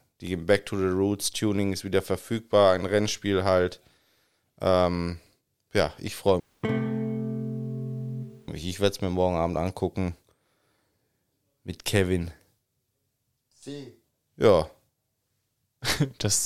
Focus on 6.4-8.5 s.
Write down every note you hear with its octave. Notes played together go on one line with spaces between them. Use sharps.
C3 A3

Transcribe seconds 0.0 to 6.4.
die Back to the Roots Tuning ist wieder verfügbar. Ein Rennspiel halt. Ähm, ja, ich freue